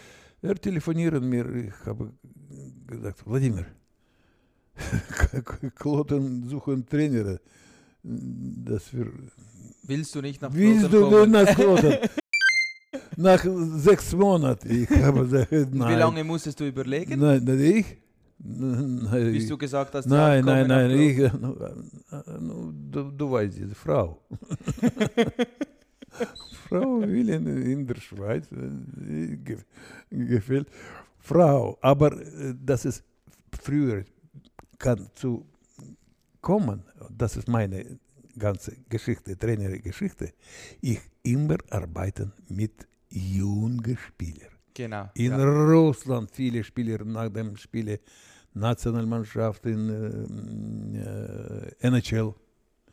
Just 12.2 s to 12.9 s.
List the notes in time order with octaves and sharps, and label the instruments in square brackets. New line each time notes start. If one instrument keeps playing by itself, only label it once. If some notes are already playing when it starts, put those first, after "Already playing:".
[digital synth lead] D7
G6
C7